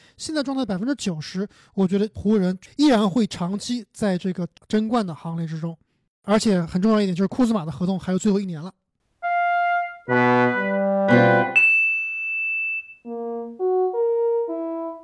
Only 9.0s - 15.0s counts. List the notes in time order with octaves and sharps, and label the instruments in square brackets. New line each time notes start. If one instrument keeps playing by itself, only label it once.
[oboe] F5
[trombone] B2 [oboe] B4
[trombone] G3
[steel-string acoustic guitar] B2 C4 F4 [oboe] B4
[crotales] E7
[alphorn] A#3
F#4
A#4
E4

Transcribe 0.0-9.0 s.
现在状态百分之九十，我觉得湖人依然会长期在这个争冠的行列之中。而且很重要一点就是库兹马的合同还有最后一年了。